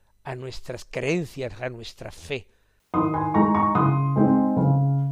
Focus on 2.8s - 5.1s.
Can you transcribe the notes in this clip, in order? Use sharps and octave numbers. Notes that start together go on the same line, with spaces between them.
D#3 C6 D#6
G#5 C6
G#3 D#4 A#5 C#6
A#5 C#6
C#3 C6 D#6
G#3 C4 D#4
C#3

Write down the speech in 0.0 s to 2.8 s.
a nuestras creencias, a nuestra fe